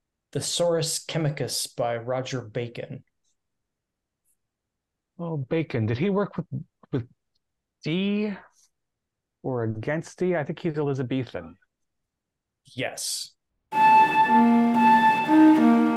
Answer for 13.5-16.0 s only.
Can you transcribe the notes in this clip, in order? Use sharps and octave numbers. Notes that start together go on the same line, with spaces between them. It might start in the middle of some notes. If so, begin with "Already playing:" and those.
A5
A#3
A5
D#4
A#3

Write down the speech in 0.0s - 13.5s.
Thesaurus Chemicus by Roger Bacon. Oh, Bacon. Did he work with with Dee or against Dee? I think he's Elizabethan. Yes.